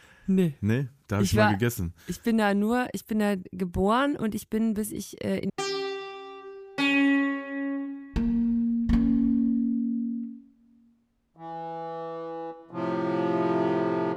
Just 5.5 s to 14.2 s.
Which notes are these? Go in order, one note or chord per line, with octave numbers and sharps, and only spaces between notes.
G4
C#4
A#3
A#3 C#4
E3
A2 C3 F3